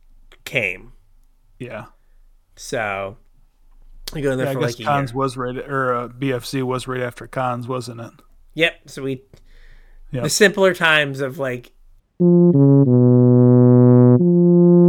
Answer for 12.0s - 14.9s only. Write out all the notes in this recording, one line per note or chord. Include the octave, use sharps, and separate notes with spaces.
F3
C#3
B2
F3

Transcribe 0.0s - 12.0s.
came Yeah. so i go in there Yeah, I for guess like Khans was right or uh, BFZ was right after Khans, wasn't it? yep so we Yeah. the simpler times of like